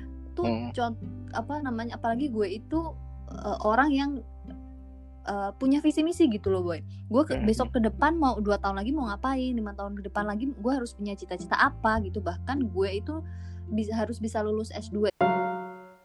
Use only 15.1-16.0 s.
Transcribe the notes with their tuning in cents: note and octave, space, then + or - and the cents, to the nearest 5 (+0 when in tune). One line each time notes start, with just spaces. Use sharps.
F#3 +0 F5 +0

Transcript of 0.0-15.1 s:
tuh Hmm. cont apa namanya apalagi gue itu eh, orang yang eh, punya visi misi gitu loh boy. Gue ke- Hmm. besok ke depan mau dua tahun lagi mau ngapain lima tahun ke depan lagi gue harus punya cita-cita apa gitu. Bahkan gue itu bisa harus bisa lulus S2